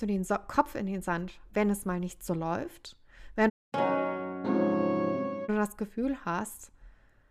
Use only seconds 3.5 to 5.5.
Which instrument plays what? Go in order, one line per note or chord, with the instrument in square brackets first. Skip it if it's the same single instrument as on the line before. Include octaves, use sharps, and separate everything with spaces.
[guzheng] F#2 D#4 [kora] F#3 C#4
[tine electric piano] G#2 C3 F3 [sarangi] C#5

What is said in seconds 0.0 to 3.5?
du den so Kopf in den Sand, wenn es mal nicht so läuft? Wenn